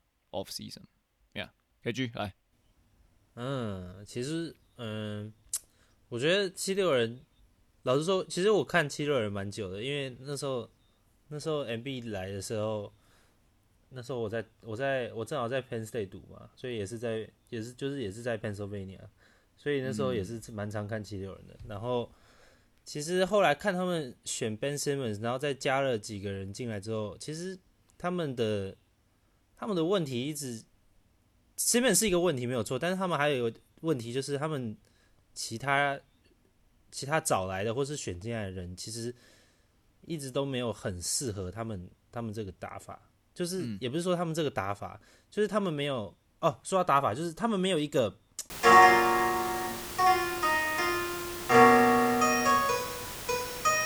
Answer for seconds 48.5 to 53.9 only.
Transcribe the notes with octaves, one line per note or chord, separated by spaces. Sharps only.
A#2 F#3 A#3 C#4 F4
F#4
F4
F#4
F4
D#4
F4
B2 A#3 C#4
D#5
C#5
B4
B4
D#5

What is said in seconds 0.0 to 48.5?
off season？Yeah，KG 来，嗯，其实嗯，我觉得七六人老实说，其实我看七六人蛮久的，因为那时候 那时候 MB 来的时候，那时候我在我在我正好在 Penn State 读嘛，所以也是在也是就是也是在 Pennsylvania，所以那时候也是蛮常看七六人的。然后 其实后来看他们选 Ben Simmons，然后再加了几个人进来之后，其实 他们的他们的问题一直 Simmons 是一个问题没有错，但是他们还有一个问题就是他们 其他其他找来的或是选进来的人，其实一直都没有很适合他们他们这个打法。就是嗯也不是说他们这个打法，就是他们没有哦，说到打法，就是他们没有一个